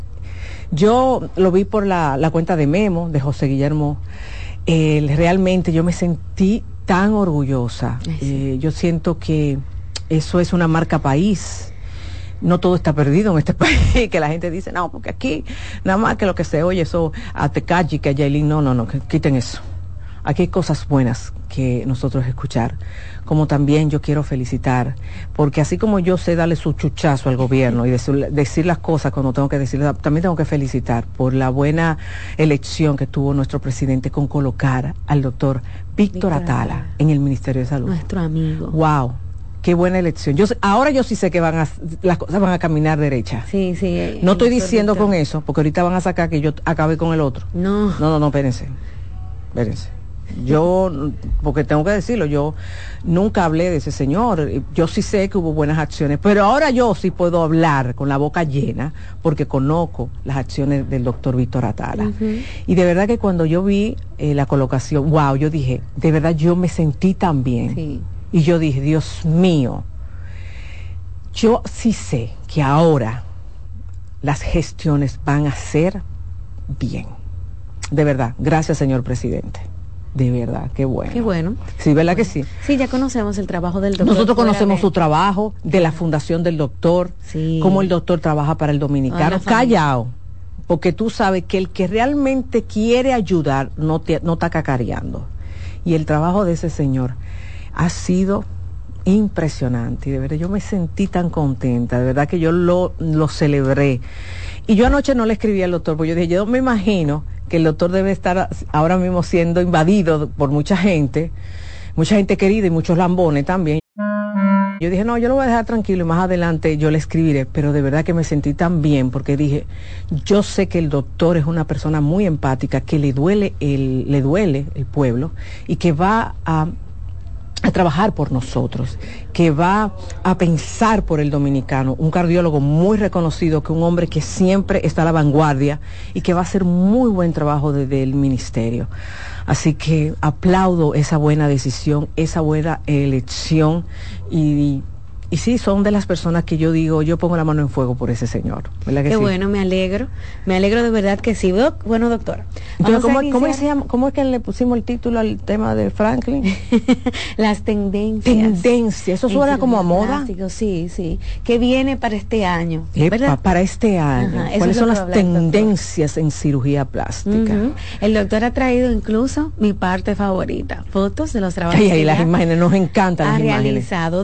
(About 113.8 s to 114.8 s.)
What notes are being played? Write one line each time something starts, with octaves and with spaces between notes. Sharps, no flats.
G#3
G3